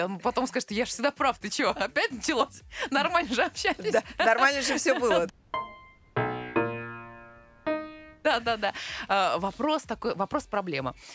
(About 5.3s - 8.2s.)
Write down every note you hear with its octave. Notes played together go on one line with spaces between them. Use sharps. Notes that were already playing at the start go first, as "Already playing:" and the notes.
C6
B1
A#2
D#4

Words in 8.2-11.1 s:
Да, да, да. А, Вопрос такой, вопрос-проблема.